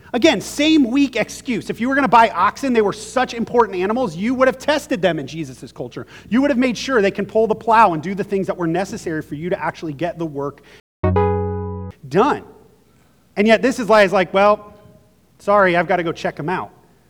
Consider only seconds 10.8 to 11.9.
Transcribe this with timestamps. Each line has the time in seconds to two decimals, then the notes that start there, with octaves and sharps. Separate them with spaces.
11.03 F#2 D#4 F#4
11.16 G#4 B4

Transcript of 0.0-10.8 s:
Again, same weak excuse. If you were going to buy oxen, they were such important animals, you would have tested them in Jesus' culture. You would have made sure they can pull the plow and do the things that were necessary for you to actually get the work